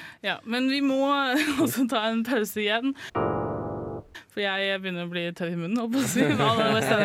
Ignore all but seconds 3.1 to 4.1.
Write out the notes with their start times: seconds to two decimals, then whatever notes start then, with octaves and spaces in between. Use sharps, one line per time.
3.15 G1 D2 A#2 E3 G#3 A#4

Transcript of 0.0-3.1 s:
Ja, men vi må også ta en pause igjen,